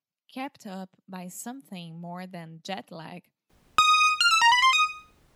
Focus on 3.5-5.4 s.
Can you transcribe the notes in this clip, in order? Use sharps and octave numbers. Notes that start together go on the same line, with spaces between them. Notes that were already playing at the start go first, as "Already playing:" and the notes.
D#6
F6
E6
A#5
B5
C6
D#6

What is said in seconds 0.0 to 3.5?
kept up by something more than jet lag,